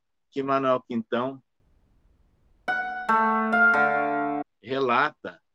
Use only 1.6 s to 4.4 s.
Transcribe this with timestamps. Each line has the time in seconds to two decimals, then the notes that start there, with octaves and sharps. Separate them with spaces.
2.68 F#5
3.09 A3
3.52 F5
3.74 D3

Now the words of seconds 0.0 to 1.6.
que Manuel Quintão